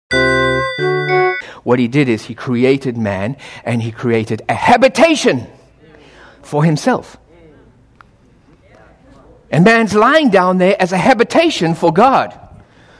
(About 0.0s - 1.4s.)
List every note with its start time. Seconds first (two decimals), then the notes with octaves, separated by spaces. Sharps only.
0.11 C#2 C3 F4 C5 F#6 B6
0.78 D3 F#4 G6
1.09 F#4 C#5 C#7